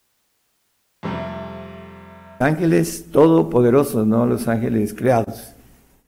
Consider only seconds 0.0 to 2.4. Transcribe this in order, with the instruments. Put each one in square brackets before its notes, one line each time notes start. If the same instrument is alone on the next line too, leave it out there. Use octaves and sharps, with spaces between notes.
[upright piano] F2 C3 G3 A3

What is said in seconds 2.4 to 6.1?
Ángeles todopoderosos, no los ángeles creados.